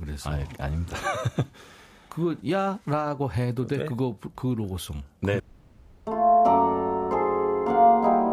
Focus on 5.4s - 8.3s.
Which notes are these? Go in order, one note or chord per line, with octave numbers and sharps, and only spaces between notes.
A3 F4
F#2 A4 D5 A#5
G#4 A4 C5
A#3 F5 F#5
G3 D#4 E4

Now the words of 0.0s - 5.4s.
그래서 아, 아닙니다. 그거 야라고 해도 돼 그거 그 로고송 네네.